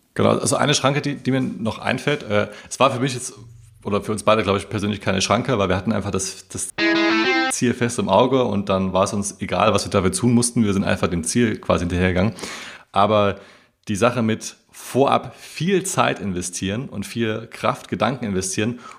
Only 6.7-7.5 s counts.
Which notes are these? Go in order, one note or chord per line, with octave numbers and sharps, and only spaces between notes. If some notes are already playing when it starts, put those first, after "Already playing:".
G#3 E4
G#3
A3
C4 F#4
E4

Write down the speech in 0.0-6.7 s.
Genau, also eine Schranke, die, die mir noch einfällt, äh, es war für mich jetzt oder für uns beide, glaube ich, persönlich keine Schranke, weil wir hatten einfach das, das